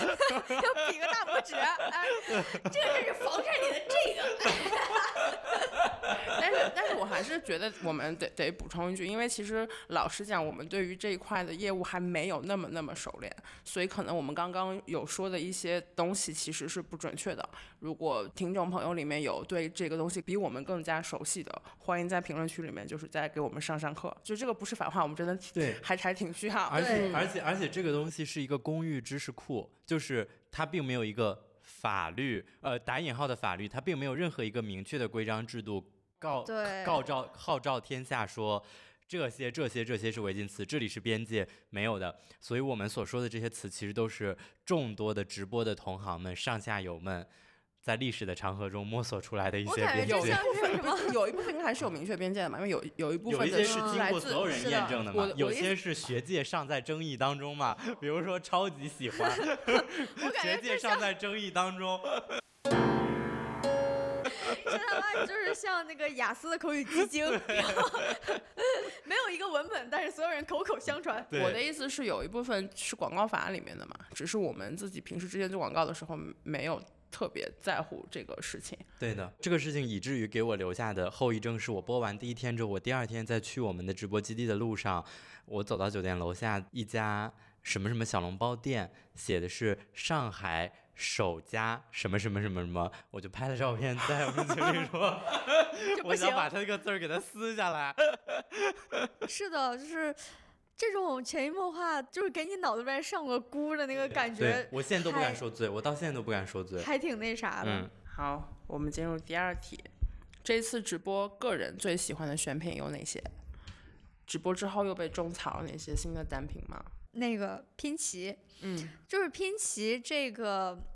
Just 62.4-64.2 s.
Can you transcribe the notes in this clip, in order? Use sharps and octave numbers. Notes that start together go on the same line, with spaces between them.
C#4
E1 D2 C3 F3 A#3 C4
C#4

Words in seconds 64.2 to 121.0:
这他妈就是像那个雅思的口语基 金，然后没有一个文本，但是所有人口口相传。我的意思是有一部分是广告法里面的嘛，只是我们自己平时之间做广告的时候没有。特特别在乎这个事情。对的，这个事情以至于给我留下的后遗症是我播完第一天之后，我第二天在去我们的直播基地的路上，我走到酒店楼下一家什么什么小笼包店，写的是上海首家什么什么什么什么，我就拍了照片在我们群里说，我想。把他那个字儿给他撕下来。是的，就是这种潜移默化，就是给你脑子边上个箍的那个感对觉，我现在都不敢说醉，我到现在都不敢说醉。还挺那啥的。嗯，好，我们进入第二题。这次直播个人最喜欢的选品有哪些？直播之后又被种草哪些新的单品吗？那个拼奇，嗯，就是拼奇这个